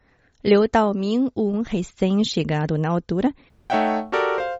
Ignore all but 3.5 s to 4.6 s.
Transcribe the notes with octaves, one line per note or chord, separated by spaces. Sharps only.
A3 D#4 C#5 E5 F#5 G5
F#4 G4 A4 A#4 D5
C5 F5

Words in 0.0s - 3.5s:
Liu Daoming, um recém-chegado na altura,